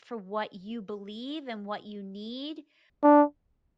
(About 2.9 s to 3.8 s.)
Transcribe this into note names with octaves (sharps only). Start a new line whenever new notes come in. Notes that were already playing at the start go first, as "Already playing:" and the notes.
D4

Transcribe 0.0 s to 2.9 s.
for what you believe and what you need,